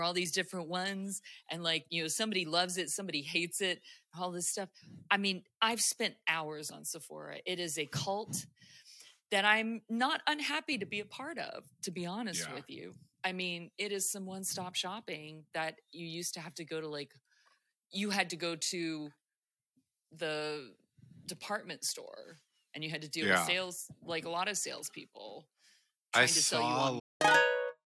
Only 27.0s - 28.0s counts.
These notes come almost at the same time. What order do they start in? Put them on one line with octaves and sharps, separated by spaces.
D#5 G#5 B4 A#5 C#5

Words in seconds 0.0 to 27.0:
all these different ones and like you know somebody loves it somebody hates it all this stuff. I mean i've spent hours on sephora. It is a cult that i'm not unhappy to be a part of to be honest Yeah. with you I mean, it is some one stop shopping that you used to have to go to like, you had to go to the department store and you had to deal Yeah. with sales, like a lot of salespeople I trying to sell you saw, on